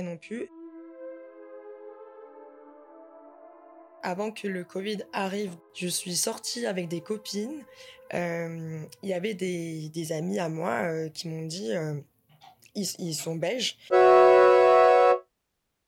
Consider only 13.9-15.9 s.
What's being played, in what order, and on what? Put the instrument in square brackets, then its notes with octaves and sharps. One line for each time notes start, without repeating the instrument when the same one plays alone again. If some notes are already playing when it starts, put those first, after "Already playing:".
[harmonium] F#4 B4 C#5 E5